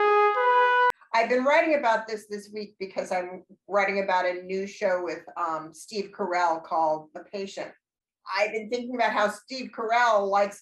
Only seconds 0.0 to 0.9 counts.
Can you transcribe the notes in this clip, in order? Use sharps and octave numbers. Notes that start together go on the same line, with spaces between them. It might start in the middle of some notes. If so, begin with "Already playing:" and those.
Already playing: G#4
B4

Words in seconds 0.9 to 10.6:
I've been writing about this this week because I'm writing about a new show with um, Steve Carell called The Patient. I've been thinking about how Steve Carell likes.